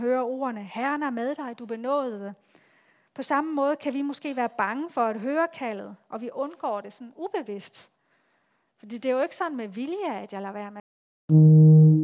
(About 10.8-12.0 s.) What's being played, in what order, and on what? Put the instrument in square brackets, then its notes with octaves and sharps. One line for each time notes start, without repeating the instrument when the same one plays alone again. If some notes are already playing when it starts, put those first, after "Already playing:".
[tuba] D#3